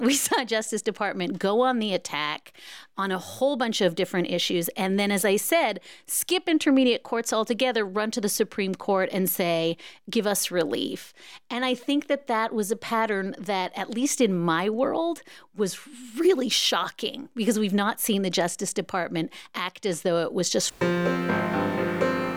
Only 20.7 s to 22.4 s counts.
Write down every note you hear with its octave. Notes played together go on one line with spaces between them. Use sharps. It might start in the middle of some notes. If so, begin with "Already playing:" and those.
F3
C4
G#1
G2
F3
C4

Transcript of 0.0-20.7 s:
We saw Justice Department go on the attack on a whole bunch of different issues. And then, as I said, skip intermediate courts altogether, run to the Supreme Court and say, give us relief. And I think that that was a pattern that, at least in my world, was really shocking because we've not seen the Justice Department act as though it was just